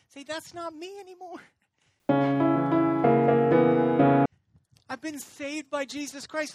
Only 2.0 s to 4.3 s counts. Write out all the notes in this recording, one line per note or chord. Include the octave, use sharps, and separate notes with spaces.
C#3 C#4
E4
E3
E4
C#3 A#3
A#3
E3 B3
C#3 C#4